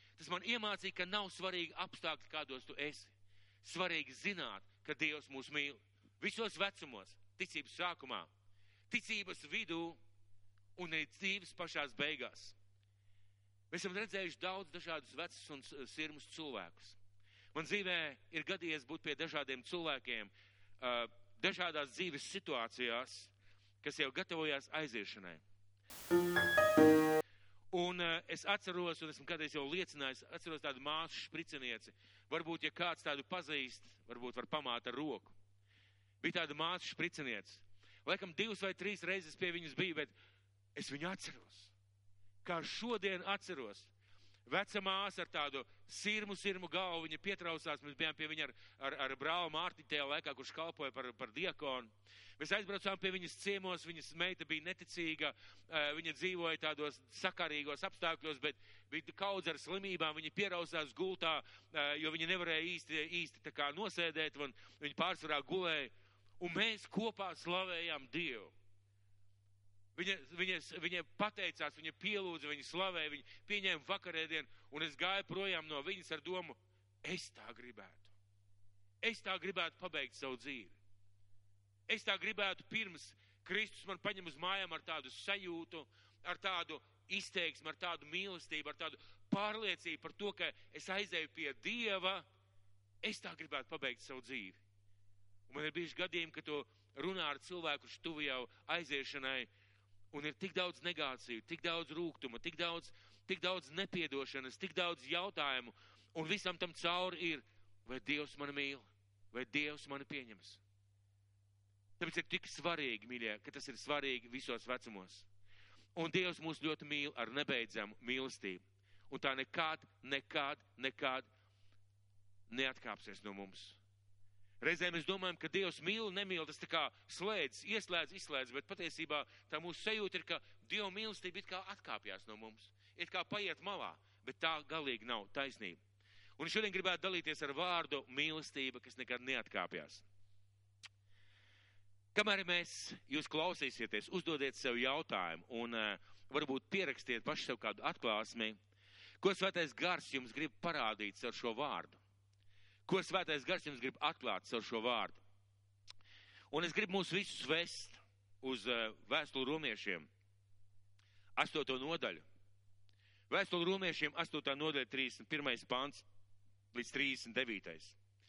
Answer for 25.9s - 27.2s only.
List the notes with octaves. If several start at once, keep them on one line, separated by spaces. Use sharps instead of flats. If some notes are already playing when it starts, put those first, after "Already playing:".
F3
G#6
D#5
D#3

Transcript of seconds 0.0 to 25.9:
Tas man iemācīja, ka nav svarīgi apstākļi, kādos tu esi. Svarīgi zināt, ka Dievs mūs mīl. Visos vecumos, ticības sākumā, ticības vidū un arī dzīves pašās beigās. Mēs esam redzējuši daudz dažādus vecus un sirmus cilvēkus. Man dzīvē ir gadījies būt pie dažādiem cilvēkiem. Uh, dažādās dzīves situācijās, kas jau gatavojās aiziešanai.